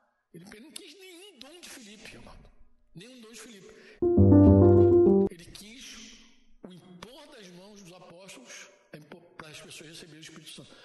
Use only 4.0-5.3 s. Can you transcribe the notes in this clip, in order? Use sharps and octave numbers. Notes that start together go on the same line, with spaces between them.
F4
G2
D4
G2
F4
F4
F4
G3